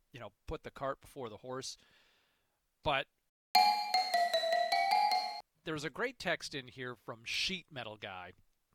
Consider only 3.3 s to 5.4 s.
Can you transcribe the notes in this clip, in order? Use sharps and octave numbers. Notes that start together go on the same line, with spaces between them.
F#5 G#5
F#5
F5
E5
F5
F5 G5
F#5 G#5
F#5